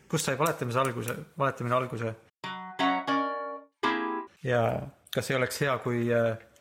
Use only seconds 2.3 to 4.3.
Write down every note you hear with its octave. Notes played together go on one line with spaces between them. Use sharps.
F#3
F#3 C#4 C#5 E5 F#5 A#5
C#4 A#4 D5
A#3 C4 E4 G4 G#4